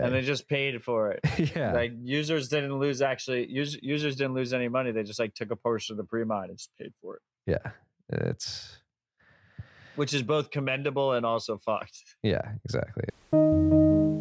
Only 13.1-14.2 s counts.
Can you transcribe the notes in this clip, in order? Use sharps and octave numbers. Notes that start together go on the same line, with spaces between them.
D#3 D#4 D#5
F2
D#3 D#4 D#5
G#3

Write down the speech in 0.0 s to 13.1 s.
and they just paid for it. yeah, Like users didn't lose actually us, users didn't lose any money. They just like took a portion of the pre-mine and just paid for it. yeah. It's Which is both commendable and also fucked. yeah, exactly.